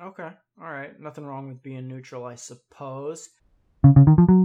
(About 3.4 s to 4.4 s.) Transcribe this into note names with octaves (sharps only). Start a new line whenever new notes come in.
C#3
C#3
D#3
F3
F#3